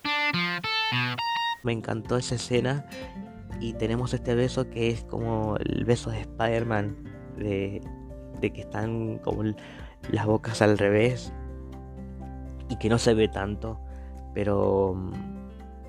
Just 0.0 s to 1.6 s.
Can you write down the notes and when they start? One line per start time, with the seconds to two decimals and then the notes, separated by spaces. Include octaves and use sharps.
0.05 D4
0.34 F3
0.64 A4
0.92 B2
1.19 A#5
1.37 A#5